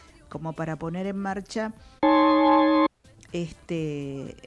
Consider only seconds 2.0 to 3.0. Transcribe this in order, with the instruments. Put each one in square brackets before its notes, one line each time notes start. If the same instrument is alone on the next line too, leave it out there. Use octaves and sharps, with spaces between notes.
[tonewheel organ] D#4 C#5 G#5 A5 C6